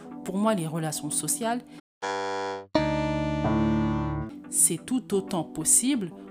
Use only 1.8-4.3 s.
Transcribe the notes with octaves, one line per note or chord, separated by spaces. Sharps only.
G2
D2 D4 D#4
A2